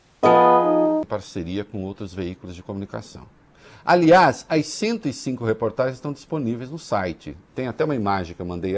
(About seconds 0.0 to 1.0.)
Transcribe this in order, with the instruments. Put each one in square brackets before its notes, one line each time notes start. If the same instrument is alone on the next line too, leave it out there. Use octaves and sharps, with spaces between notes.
[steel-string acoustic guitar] F3 G#4 D#5 [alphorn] B3
[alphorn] D#4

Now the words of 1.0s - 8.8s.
parceria com outros veículos de comunicação. Aliás, as 105 reportagens estão disponíveis no site. Tem até uma imagem que eu mandei,